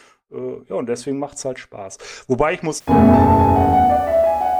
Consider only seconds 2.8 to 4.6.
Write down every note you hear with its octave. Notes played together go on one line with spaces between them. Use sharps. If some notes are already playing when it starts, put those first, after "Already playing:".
F#1 E2 B2 A3 G#5
A5
G#5
F#5
F#5
D5
E5
G#5
F#5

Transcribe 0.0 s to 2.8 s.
Äh, ja, und deswegen macht's halt Spaß. Wobei ich muss